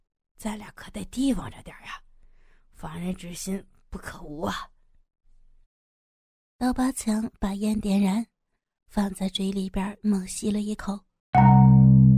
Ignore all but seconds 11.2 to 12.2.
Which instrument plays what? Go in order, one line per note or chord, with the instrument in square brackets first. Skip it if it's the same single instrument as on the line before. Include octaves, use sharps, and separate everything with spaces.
[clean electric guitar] C2 [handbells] F#5 A#5